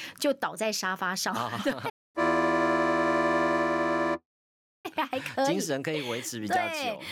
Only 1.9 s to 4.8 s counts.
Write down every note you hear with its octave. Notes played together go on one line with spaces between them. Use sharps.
E2 E4 F4 D5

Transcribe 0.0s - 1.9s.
就倒在沙发上， 对，